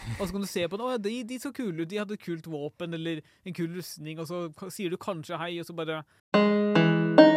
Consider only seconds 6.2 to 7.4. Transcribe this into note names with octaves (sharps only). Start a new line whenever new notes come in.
G#3
E3
D#4